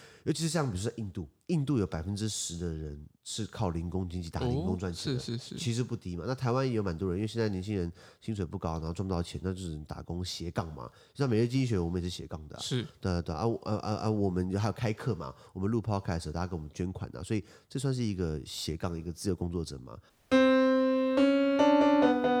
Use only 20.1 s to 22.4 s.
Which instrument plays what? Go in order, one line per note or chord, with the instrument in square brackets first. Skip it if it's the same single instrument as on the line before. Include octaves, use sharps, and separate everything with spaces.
[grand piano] C4
C#4
D4
D4
B3
B3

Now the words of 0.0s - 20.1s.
尤其是像比如说印度，印度有百分之十的人是靠零工经济打零工赚钱的，是是是，其实不低嘛。那台湾也有蛮多人，因为现在年轻人薪水不高，然后赚不到钱，那就是打工斜杠嘛。像每日经济学，我们也是斜杠的，是，对对啊啊啊啊！我们还有开课嘛，我们录 podcast，大家给我们捐款啊，所以这算是一个斜杠，一个自由工作者嘛。